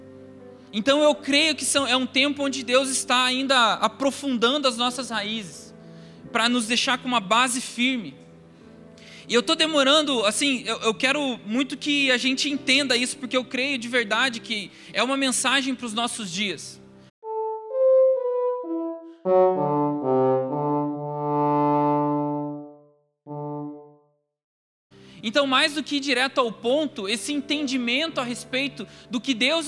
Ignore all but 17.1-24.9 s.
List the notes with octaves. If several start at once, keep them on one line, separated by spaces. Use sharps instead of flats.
A4
C5
B4
E4
F#3
D3
C3
D3
D3
D3